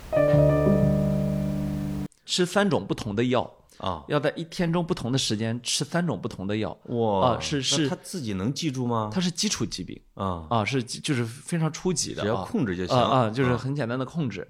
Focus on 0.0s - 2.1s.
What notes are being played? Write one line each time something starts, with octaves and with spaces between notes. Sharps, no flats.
D#5
D3 D5
D5
D2
D#5
D3 D5
G3
D2